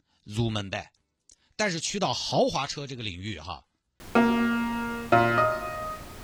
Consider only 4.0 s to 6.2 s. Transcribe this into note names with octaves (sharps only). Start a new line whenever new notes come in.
A#3
A#2
D#5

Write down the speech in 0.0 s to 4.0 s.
入门版。但是去到豪华车这个领域哈，